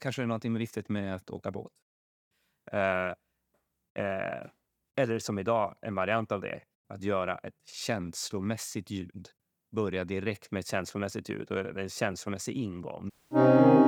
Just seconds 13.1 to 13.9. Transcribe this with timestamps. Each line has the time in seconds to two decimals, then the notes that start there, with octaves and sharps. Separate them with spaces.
13.34 C3 C#4 D#4
13.57 D#3